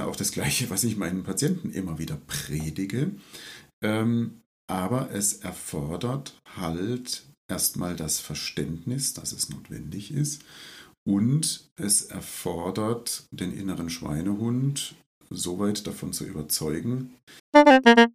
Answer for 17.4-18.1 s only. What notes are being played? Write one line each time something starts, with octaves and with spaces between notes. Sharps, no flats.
D4
D4
C4
A#3
A#3